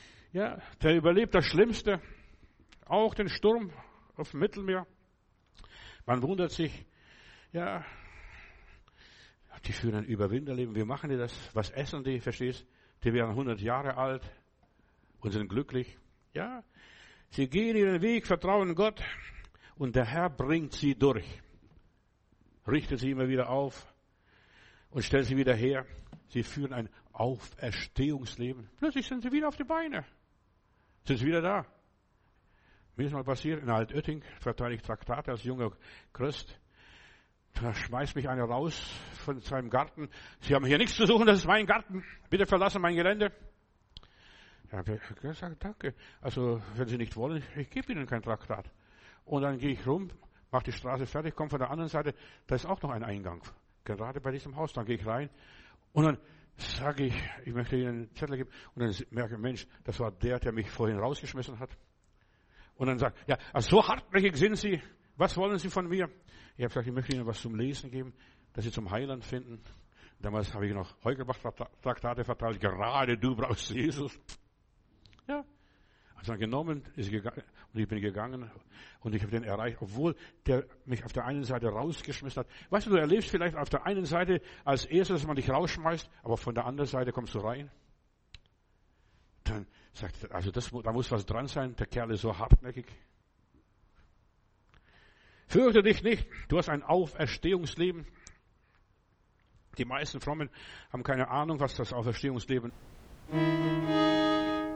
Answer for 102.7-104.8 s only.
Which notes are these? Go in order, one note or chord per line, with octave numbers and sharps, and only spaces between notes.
D#3 E4
D#4 G#4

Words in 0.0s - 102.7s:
Ja, der überlebt das Schlimmste. Auch den Sturm auf dem Mittelmeer. Man wundert sich, ja, die führen ein Überwinderleben. Wie machen die das? Was essen die? Verstehst? Die werden 100 Jahre alt und sind glücklich. Ja, sie gehen ihren Weg, vertrauen Gott und der Herr bringt sie durch. Richtet sie immer wieder auf und stellt sie wieder her. Sie führen ein Auferstehungsleben. Plötzlich sind sie wieder auf die Beine. Sind sie wieder da. Mir ist mal passiert, in Altötting verteile ich Traktate als junger Christ. Da schmeißt mich einer raus von seinem Garten. Sie haben hier nichts zu suchen, das ist mein Garten. Bitte verlassen mein Gelände. Ja, ich gesagt, danke. Also, wenn Sie nicht wollen, ich gebe Ihnen kein Traktat. Und dann gehe ich rum, mache die Straße fertig, komme von der anderen Seite, da ist auch noch ein Eingang. Gerade bei diesem Haus, dann gehe ich rein. Und dann sage ich, ich möchte Ihnen einen Zettel geben. Und dann merke ich, Mensch, das war der, der mich vorhin rausgeschmissen hat. Und dann sagt, ja, also so hartnäckig sind Sie. Was wollen Sie von mir? Ich habe gesagt, ich möchte Ihnen was zum Lesen geben, dass Sie zum Heiland finden. Damals habe ich noch Heugelbach-Traktate verteilt. Gerade du brauchst Jesus. Ja. Also dann genommen, ist gegangen, und ich bin gegangen und ich habe den erreicht, obwohl der mich auf der einen Seite rausgeschmissen hat. Weißt du, du erlebst vielleicht auf der einen Seite als erstes, dass man dich rausschmeißt, aber von der anderen Seite kommst du rein. Dann sagt er, also das, da muss was dran sein, der Kerl ist so hartnäckig. Fürchte dich nicht, du hast ein Auferstehungsleben. Die meisten Frommen haben keine Ahnung, was das Auferstehungsleben